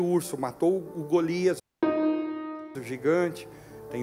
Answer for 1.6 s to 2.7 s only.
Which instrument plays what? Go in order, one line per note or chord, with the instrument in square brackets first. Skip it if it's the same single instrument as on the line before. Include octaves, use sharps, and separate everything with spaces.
[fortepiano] D#4